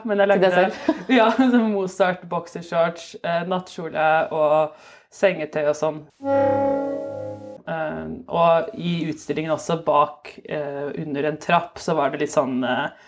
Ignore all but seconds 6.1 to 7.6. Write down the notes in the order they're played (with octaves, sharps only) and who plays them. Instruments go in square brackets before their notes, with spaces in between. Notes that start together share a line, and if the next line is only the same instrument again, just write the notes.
[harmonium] G#2 C#4
D#3
G#2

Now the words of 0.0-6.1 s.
Men jeg lagde ja, sånn Mozart, boxershorts, eh, nattkjole og sengetøy og sånn.